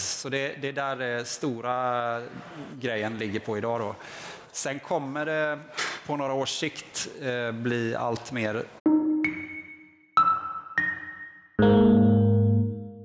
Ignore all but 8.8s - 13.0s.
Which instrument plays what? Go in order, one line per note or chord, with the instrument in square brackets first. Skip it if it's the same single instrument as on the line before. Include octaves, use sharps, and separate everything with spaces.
[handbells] D#4
C#7
E6
A#6
[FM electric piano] G#2 A#3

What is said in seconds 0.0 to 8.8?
Så det, det är där det stora grejen ligger på idag. Då. Sen kommer det på några års sikt eh, bli allt mer